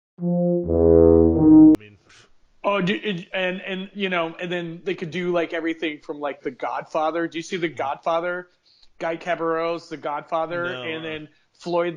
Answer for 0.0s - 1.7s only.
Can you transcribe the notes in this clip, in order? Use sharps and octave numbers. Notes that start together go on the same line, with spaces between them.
F3
E2
A1 D#3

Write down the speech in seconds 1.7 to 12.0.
mean. Oh, and and you know, and then they could do like everything from like The Godfather. Do you see The Godfather? Guy Caballero's, The Godfather, No, and then Floyd